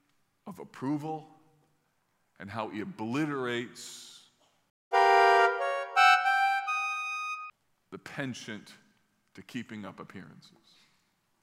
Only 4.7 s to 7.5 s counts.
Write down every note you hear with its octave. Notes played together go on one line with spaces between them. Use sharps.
G4 A#4 B4 F5 G5
C#5
F#5 G5 E6
G5
D#6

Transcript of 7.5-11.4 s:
the penchant to keeping up appearances.